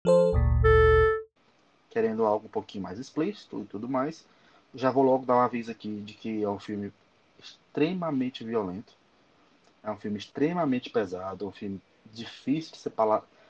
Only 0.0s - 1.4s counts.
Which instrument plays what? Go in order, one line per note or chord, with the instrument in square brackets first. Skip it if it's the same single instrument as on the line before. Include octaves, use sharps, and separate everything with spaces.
[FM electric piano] F3 A4 C5
G#1 D2 A#2
[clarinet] A4